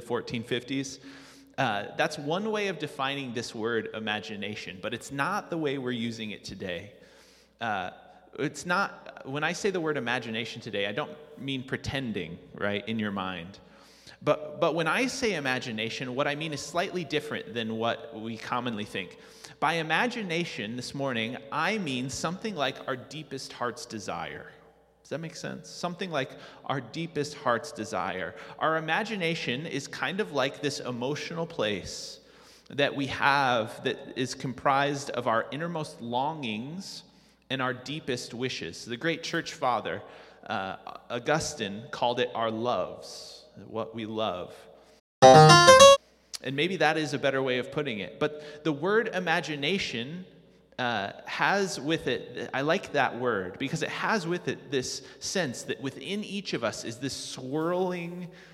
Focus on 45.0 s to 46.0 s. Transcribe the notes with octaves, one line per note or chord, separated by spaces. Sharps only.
C3
D#3
F4
C5
C#5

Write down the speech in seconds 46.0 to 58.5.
And maybe that is a better way of putting it. But the word imagination uh, has with it, I like that word because it has with it this sense that within each of us is this swirling